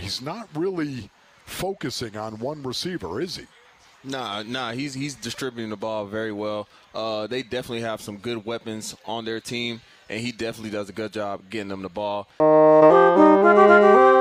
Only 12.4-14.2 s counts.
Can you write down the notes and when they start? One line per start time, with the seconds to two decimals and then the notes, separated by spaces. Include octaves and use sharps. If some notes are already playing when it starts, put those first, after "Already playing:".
Already playing: D#3
12.82 D#3
12.90 F3 G4
13.16 G3 D#4
13.42 G#3 F4
13.56 G4
13.68 F4
13.81 G4
13.95 C4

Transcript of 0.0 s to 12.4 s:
He's not really focusing on one receiver, is he? Nah, nah, he's he's distributing the ball very well. Uh, they definitely have some good weapons on their team, and he definitely does a good job getting them the ball.